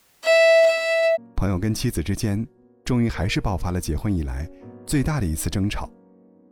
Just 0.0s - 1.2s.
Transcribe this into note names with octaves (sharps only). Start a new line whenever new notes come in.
E5
E5